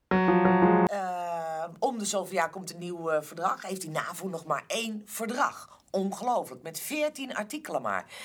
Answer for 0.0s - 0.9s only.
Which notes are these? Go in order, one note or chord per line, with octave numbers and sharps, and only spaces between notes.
F#3
F3
F#3
F3 G#3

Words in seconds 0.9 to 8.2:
Uh, om de zoveel jaar komt een nieuw verdrag. Heeft die NAVO nog maar één verdrag. Ongelooflijk, met 14 artikelen maar.